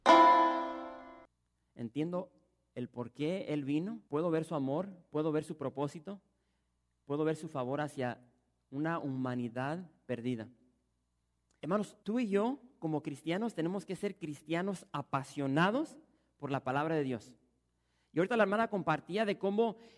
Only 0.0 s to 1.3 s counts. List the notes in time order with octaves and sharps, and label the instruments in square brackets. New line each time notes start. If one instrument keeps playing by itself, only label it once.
[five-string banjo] C4 D4 E4 F4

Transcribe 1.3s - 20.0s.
Entiendo el por qué Él vino, puedo ver su amor, puedo ver su propósito, puedo ver su favor hacia una humanidad perdida. Hermanos, tú y yo como cristianos tenemos que ser cristianos apasionados por la palabra de Dios. Y ahorita la hermana compartía de cómo